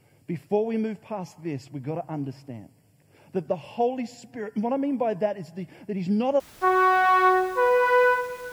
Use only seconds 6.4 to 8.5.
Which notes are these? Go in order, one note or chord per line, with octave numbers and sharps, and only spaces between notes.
F#4
B4